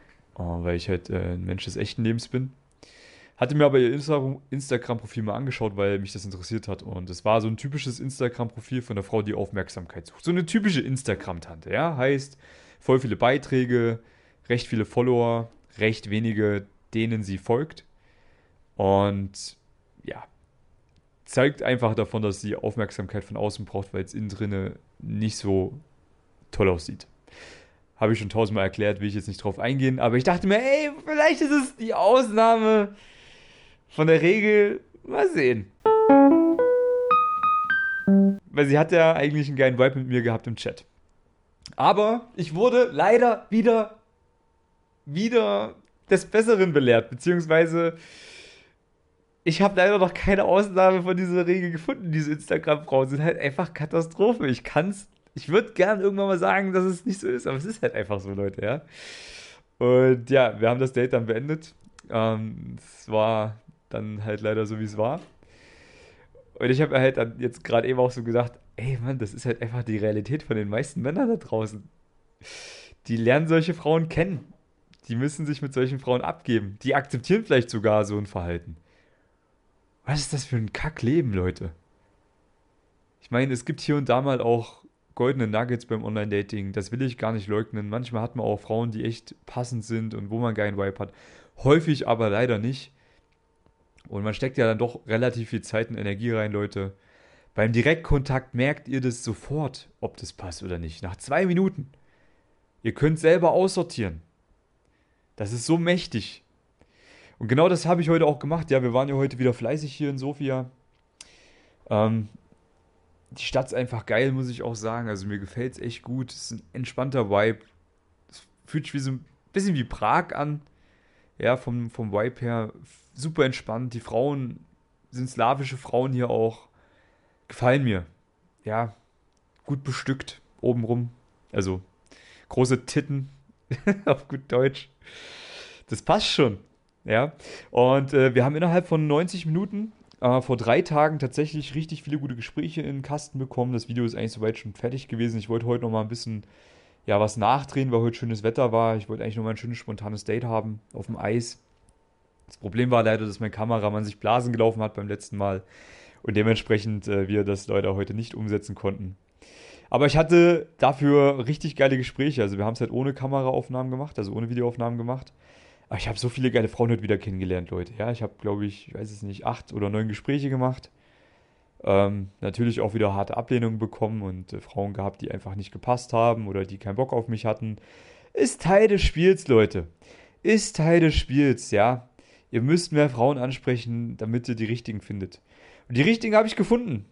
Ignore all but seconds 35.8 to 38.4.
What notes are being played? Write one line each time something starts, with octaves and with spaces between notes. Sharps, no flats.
A4
C#4
E4
B4
D#6
D#6
G6
G3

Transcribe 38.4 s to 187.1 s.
Weil sie hat ja eigentlich einen geilen Vibe mit mir gehabt im Chat. Aber ich wurde leider wieder, wieder des Besseren belehrt, beziehungsweise ich habe leider noch keine Ausnahme von dieser Regel gefunden. Diese Instagram-Frauen sind halt einfach Katastrophe. Ich kann's, ich würde gern irgendwann mal sagen, dass es nicht so ist, aber es ist halt einfach so, Leute, ja. Und ja, wir haben das Date dann beendet. Ähm, es war dann halt leider so, wie es war. Und ich habe halt dann jetzt gerade eben auch so gedacht, ey Mann, das ist halt einfach die Realität von den meisten Männern da draußen. Die lernen solche Frauen kennen. Die müssen sich mit solchen Frauen abgeben. Die akzeptieren vielleicht sogar so ein Verhalten. Was ist das für ein Kackleben, Leute? Ich meine, es gibt hier und da mal auch goldene Nuggets beim Online-Dating. Das will ich gar nicht leugnen. Manchmal hat man auch Frauen, die echt passend sind und wo man keinen Vibe hat. Häufig aber leider nicht. Und man steckt ja dann doch relativ viel Zeit und Energie rein, Leute. Beim Direktkontakt merkt ihr das sofort, ob das passt oder nicht. Nach zwei Minuten. Ihr könnt selber aussortieren. Das ist so mächtig. Und genau das habe ich heute auch gemacht. Ja, wir waren ja heute wieder fleißig hier in Sofia. Ähm, die Stadt ist einfach geil, muss ich auch sagen. Also mir gefällt es echt gut. Es ist ein entspannter Vibe. Es fühlt sich wie so ein bisschen wie Prag an. Ja, vom, vom Vibe her super entspannt. Die Frauen sind slawische Frauen hier auch. Gefallen mir. Ja, gut bestückt obenrum. Also große Titten auf gut Deutsch. Das passt schon. Ja, und äh, wir haben innerhalb von 90 Minuten äh, vor drei Tagen tatsächlich richtig viele gute Gespräche in den Kasten bekommen. Das Video ist eigentlich soweit schon fertig gewesen. Ich wollte heute noch mal ein bisschen ja, was nachdrehen, weil heute schönes Wetter war. Ich wollte eigentlich noch mal ein schönes spontanes Date haben auf dem Eis. Das Problem war leider, dass mein Kameramann sich Blasen gelaufen hat beim letzten Mal und dementsprechend äh, wir das leider heute nicht umsetzen konnten. Aber ich hatte dafür richtig geile Gespräche. Also wir haben es halt ohne Kameraaufnahmen gemacht, also ohne Videoaufnahmen gemacht. Aber ich habe so viele geile Frauen heute wieder kennengelernt, Leute. Ja, ich habe, glaube ich, ich weiß es nicht, acht oder neun Gespräche gemacht. Ähm, natürlich auch wieder harte Ablehnungen bekommen und äh, Frauen gehabt, die einfach nicht gepasst haben oder die keinen Bock auf mich hatten. Ist Teil des Spiels, Leute. Ist Teil des Spiels, ja. Ihr müsst mehr Frauen ansprechen, damit ihr die richtigen findet. Und die richtigen habe ich gefunden.